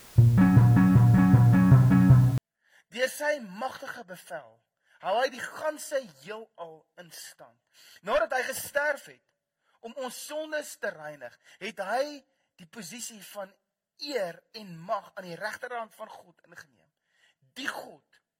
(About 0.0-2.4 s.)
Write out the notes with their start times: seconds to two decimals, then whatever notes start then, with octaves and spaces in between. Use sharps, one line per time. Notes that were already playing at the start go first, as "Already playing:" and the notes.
0.18 A#2
0.38 F#3 C#4
0.56 A#2
0.76 F#3 C#4
0.95 A#2
1.14 F#3 C#4
1.33 A#2
1.53 F#3 C#4
1.71 B2
1.91 F#3 C#4
2.09 B2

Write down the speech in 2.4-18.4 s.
Deur sy magtige bevel hou hy die ganse heelal in stand. Nadat hy gesterf het om ons sondes te reinig, het hy die posisie van eer en mag aan die regterhand van God ingeneem. Die God